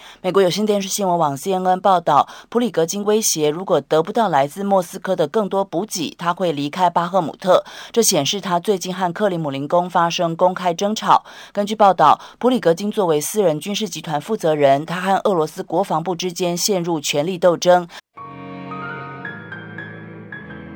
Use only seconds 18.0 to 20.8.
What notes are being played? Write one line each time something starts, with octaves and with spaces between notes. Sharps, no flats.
F#2 C#3 F#3 A#3 D#4 C#6
D#6
F6
F#6
A2 E3 G3 G#6
G6
G#6
E2 C#3 E3 G#3 G#6
G6